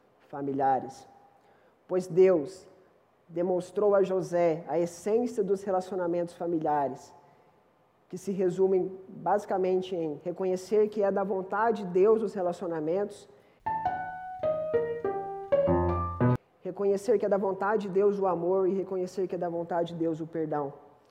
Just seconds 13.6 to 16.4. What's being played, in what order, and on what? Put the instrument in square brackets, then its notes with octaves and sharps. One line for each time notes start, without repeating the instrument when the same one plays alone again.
[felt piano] A5
F#5
D#5
A#4
G4
C#5
F2
D6
B2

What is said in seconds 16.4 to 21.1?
reconhecer que é da vontade de Deus o amor e reconhecer que é da vontade de Deus o perdão.